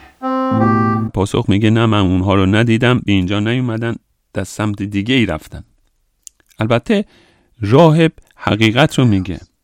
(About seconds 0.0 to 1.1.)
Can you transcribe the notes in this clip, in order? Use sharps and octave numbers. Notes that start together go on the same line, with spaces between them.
C4
A2
B2 G4